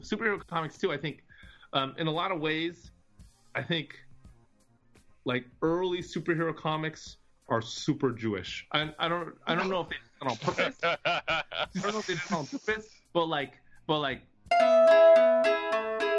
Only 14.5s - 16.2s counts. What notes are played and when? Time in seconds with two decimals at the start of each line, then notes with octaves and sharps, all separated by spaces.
14.51 F5
14.60 B3 E5
14.87 E4 G#4
15.16 B3
15.44 E4 G#4
15.72 A3
16.00 E4 G#4